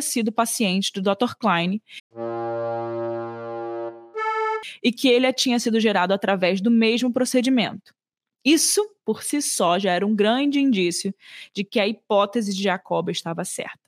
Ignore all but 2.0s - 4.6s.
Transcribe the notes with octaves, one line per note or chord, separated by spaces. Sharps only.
A#2
A4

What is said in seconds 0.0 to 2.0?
sido paciente do Dr. Klein